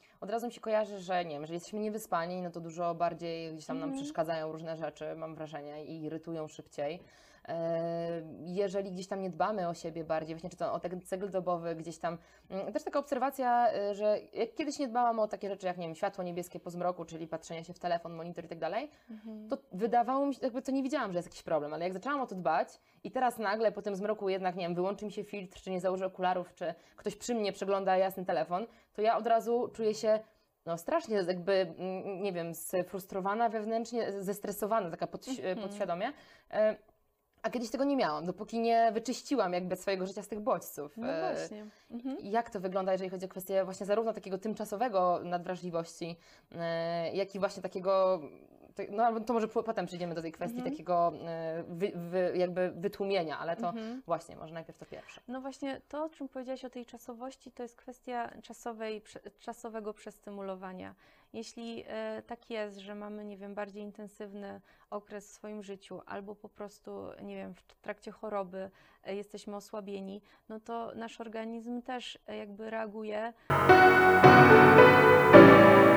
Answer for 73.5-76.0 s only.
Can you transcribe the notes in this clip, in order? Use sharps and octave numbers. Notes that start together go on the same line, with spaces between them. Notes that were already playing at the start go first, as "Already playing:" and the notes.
Already playing: F#1 F#2 C#3
F#4
G1 F#2 C#3 F#4
A4
B4
A1 A2 E3 G3 C#4 D5